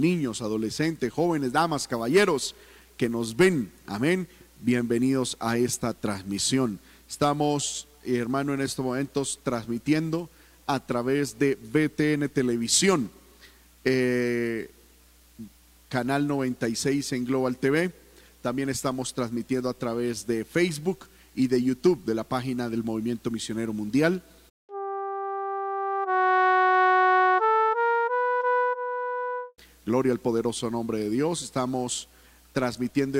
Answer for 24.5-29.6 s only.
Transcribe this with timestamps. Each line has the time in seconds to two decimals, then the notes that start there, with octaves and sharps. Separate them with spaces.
24.72 G4
26.06 F#4
27.40 A4
27.74 A#4
28.09 B4
28.43 B4
28.76 B4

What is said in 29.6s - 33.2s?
Gloria al poderoso nombre de Dios. Estamos transmitiendo